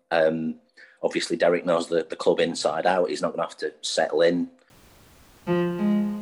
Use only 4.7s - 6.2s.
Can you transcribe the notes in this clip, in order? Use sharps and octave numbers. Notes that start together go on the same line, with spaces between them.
F3
G#3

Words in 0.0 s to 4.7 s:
Um, obviously, Derek knows the, the club inside out. He's not going to have to settle in.